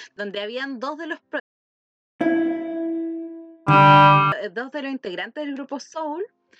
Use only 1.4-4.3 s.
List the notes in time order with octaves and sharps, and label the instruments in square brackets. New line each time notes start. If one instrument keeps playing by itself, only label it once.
[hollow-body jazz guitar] E4
[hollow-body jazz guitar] D3 [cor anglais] G3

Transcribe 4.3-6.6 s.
dos de los integrantes del grupo Soul,